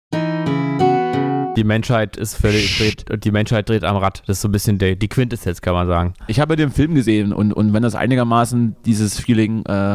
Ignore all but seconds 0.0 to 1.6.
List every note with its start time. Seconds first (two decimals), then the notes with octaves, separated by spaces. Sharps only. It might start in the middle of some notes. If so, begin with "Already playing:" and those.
0.13 E3 D#4
0.46 C#3 E4
0.79 B3 F#4
1.13 C#3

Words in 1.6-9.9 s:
die Menschheit ist völlig, dreht, und die Menschheit dreht am Rad. Das ist so ein bisschen der, die Quintessenz, kann man sagen. Ich habe den Film gesehen und, und wenn das einigermaßen dieses Feeling äh,